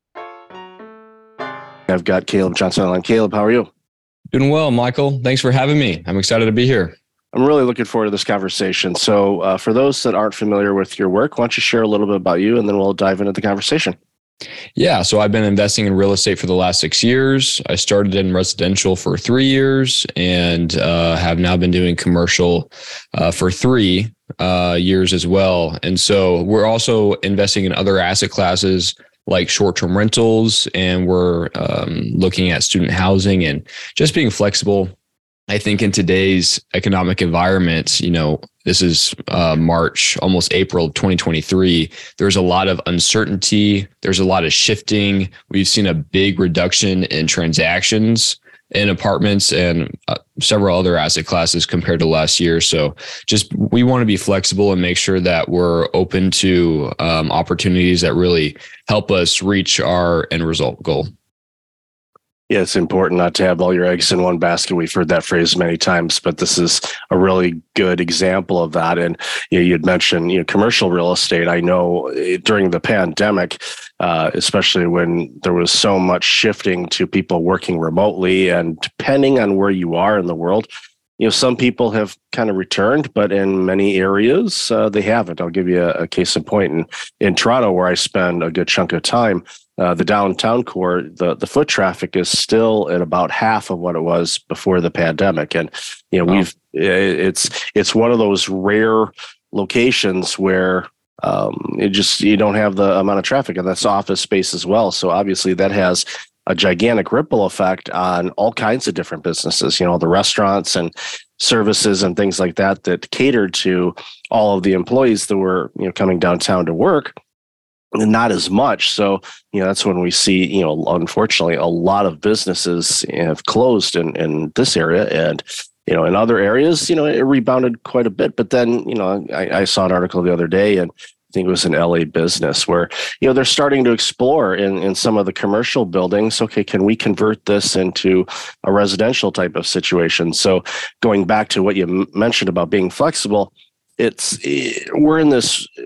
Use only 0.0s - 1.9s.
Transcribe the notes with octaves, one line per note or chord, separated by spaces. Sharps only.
F4 A4 C#5
F#3 A#5
A3
G#1 C3 G#4 D5 C6 F#6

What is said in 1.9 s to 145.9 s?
I've got Caleb Johnson on. Caleb, how are you? Doing well, Michael. Thanks for having me. I'm excited to be here. I'm really looking forward to this conversation. So, uh, for those that aren't familiar with your work, why don't you share a little bit about you and then we'll dive into the conversation? Yeah, so I've been investing in real estate for the last six years. I started in residential for three years and uh, have now been doing commercial uh, for three uh, years as well. And so we're also investing in other asset classes like short-term rentals and we're um, looking at student housing and just being flexible. I think in today's economic environment you know this is uh, march almost april of 2023 there's a lot of uncertainty. There's a lot of shifting. We've seen a big reduction in transactions in apartments and uh, several other asset classes compared to last year. So just we want to be flexible and make sure that we're open to um, opportunities that really help us reach our end result goal. Yeah, it's important not to have all your eggs in one basket. We've heard that phrase many times, but this is a really good example of that. And you you'd mentioned you know commercial real estate. I know eh, during the pandemic, uh, especially when there was so much shifting to people working remotely, and depending on where you are in the world, you know some people have kind of returned but in many areas uh, they haven't i'll give you a, a, case in point in, in toronto where i spend a good chunk of time uh, the downtown core, the, the foot traffic is still at about half of what it was before the pandemic. And, you know, wow. we've, it's, it's one of those rare locations where um, it just, you don't have the amount of traffic and that's office space as well. So obviously that has a gigantic ripple effect on all kinds of different businesses, you know, the restaurants and services and things like that that catered to all of the employees that were, you know, coming downtown to work not as much. So, you know, that's when we see, you know, unfortunately, a lot of businesses have closed in, in this area. And, you know, in other areas, you know, it rebounded quite a bit. But then, you know, I, I saw an article the other day and I think it was an LA business where, you know, they're starting to explore in, in some of the commercial buildings. Okay, can we convert this into a residential type of situation? So going back to what you mentioned about being flexible, it's we're in this